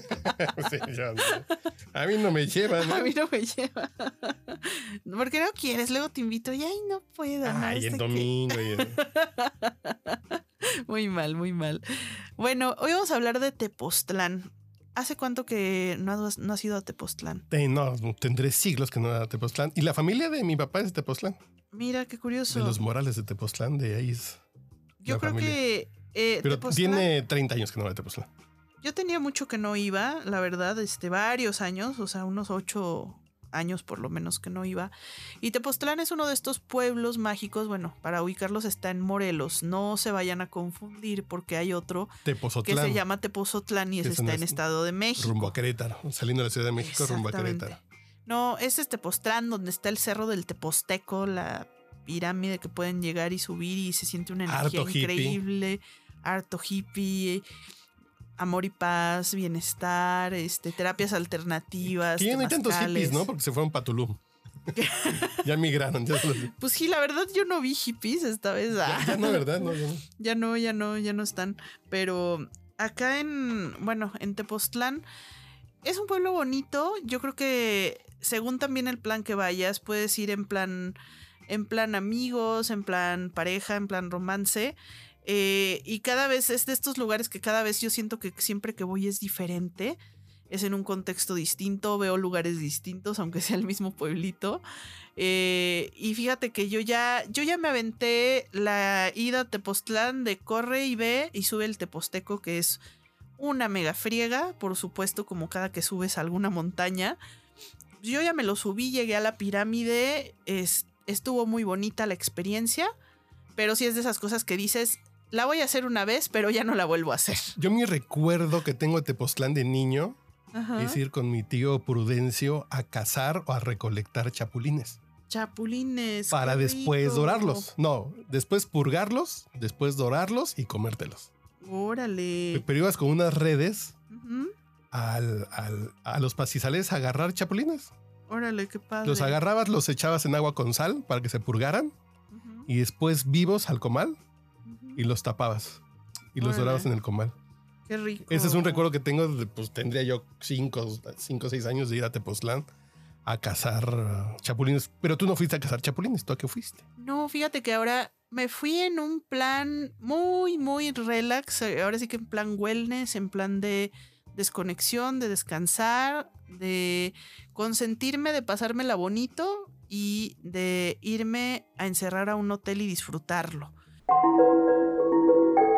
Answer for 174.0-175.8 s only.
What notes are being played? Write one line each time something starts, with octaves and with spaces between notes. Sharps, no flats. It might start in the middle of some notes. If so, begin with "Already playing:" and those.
F#5 C6
E4
B4 D5
E4
B4 D5
E4
G4 B4
E4
G4 B4
F#4
A4 D5 G5